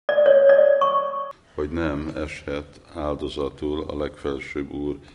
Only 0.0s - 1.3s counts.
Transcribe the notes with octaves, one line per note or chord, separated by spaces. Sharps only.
D5
C#5
D5
C#6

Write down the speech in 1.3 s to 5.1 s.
hogy nem eshet áldozatul a legfelsőbb Úr